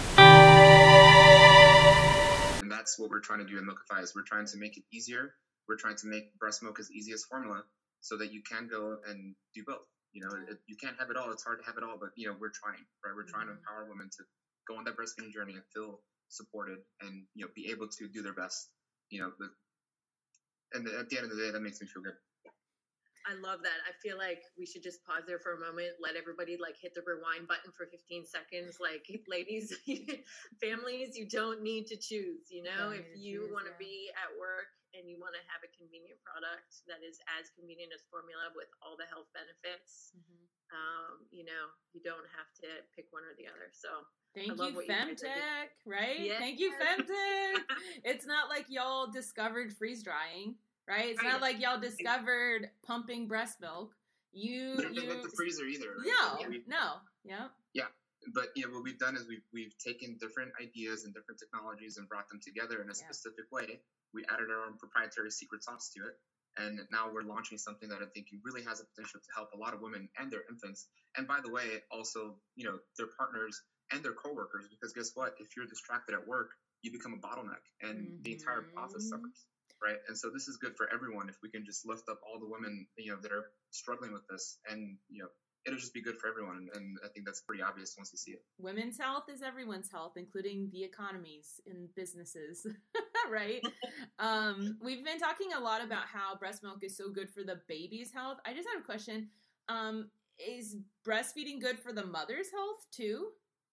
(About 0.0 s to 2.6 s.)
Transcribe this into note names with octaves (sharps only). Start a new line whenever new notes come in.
C3 D#3 G4 D5 A#5 B5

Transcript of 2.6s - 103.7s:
And that's what we're trying to do at Milkify is we're trying to make it easier. We're trying to make breast milk as easy as formula so that you can go and do both. You know, it, you can't have it all. It's hard to have it all, but you know, we're trying, right? We're trying Mm-hmm. to empower women to go on that breastfeeding journey and feel supported and you know be able to do their best. You know, the, and at the end of the day, that makes me feel good. I love that. I feel like we should just pause there for a moment, let everybody like hit the rewind button for 15 seconds. Like, ladies, families, you don't need to choose. You know, if you want to yeah. be at work and you want to have a convenient product that is as convenient as formula with all the health benefits, Mm-hmm. um, you know, you don't have to pick one or the other. So, Thank you, what you guys are doing. Femtech, right? Yes. Thank you, Femtech. it's not like y'all discovered freeze drying, right? It's not like y'all discovered pumping breast milk. You, We you, like the freezer either. right? no, We- no, yeah. Yeah. But know what we've done is we've we've taken different ideas and different technologies and brought them together in a Yeah. specific way. We added our own proprietary secret sauce to it, and now we're launching something that I think really has the potential to help a lot of women and their infants. And by the way, also you know their partners and their coworkers, because guess what? If you're distracted at work, you become a bottleneck, and the entire process Mhm. suffers. Right, and so this is good for everyone if we can just lift up all the women, you know, that are struggling with this, and you know, it'll just be good for everyone. And, and I think that's pretty obvious once you see it. Women's health is everyone's health, including the economies and businesses, right? um, we've been talking a lot about how breast milk is so good for the baby's health. I just have a question. Um, is breastfeeding good for the mother's health too?